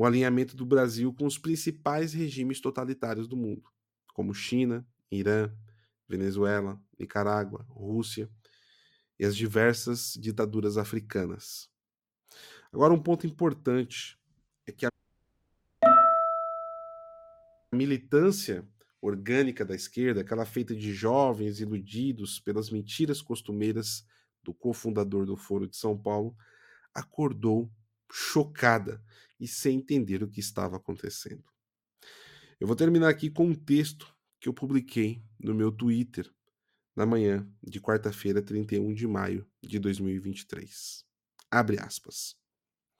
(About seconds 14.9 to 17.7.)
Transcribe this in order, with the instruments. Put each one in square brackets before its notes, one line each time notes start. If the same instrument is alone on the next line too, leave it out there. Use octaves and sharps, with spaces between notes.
[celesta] E5 E6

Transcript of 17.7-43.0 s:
militância orgânica da esquerda, aquela feita de jovens iludidos pelas mentiras costumeiras do cofundador do Foro de São Paulo, acordou chocada e sem entender o que estava acontecendo. Eu vou terminar aqui com um texto que eu publiquei no meu Twitter na manhã de quarta-feira, 31 de maio de 2023. Abre aspas.